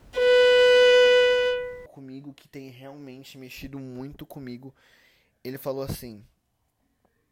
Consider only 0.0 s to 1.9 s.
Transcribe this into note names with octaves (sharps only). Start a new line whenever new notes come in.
B4